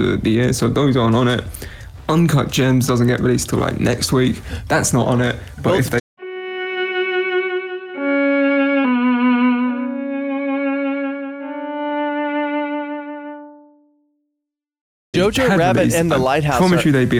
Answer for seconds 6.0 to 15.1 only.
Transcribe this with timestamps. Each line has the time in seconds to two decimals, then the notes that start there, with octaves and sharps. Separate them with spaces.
6.24 F#4
7.97 C#4
8.84 B3
9.70 C#4
11.45 D4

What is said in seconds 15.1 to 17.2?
Jojo Rabbit released, and The I Lighthouse promise are- you they'd be